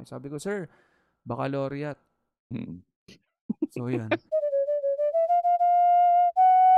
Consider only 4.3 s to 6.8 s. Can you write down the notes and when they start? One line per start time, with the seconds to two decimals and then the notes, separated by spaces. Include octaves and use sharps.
4.32 D#5
4.41 D5
4.51 C#5
4.67 D5
4.82 C#5
4.97 D5
5.13 E5
5.28 F5
5.43 F5
5.59 F5
6.36 F#5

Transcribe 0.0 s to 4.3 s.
Sabi ko, sir, baccalaureate. Mm. So, yan.